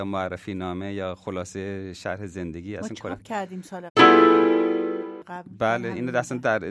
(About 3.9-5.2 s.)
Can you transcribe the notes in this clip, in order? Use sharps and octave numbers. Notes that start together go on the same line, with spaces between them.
G3 B3 E4 F4 G#4 A4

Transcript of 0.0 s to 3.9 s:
معرفی نامه یا خلاصه شرح زندگی اصلا چاپ کردیم سال